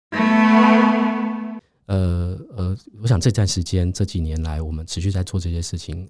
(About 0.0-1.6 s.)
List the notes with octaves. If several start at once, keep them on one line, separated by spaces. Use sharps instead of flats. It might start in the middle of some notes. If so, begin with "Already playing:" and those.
A3 B3